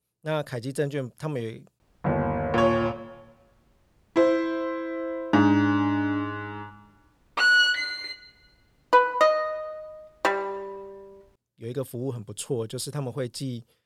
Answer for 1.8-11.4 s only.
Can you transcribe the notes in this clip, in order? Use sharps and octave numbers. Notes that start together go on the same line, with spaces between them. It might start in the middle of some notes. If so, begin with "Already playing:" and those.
G1 D#2
A#2 C#5
E4 C5
G#2 D4
F#6
C7
B4
D#5
G3